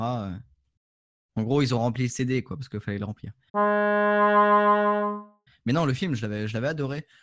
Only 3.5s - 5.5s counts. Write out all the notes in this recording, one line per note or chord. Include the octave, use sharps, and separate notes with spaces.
G#3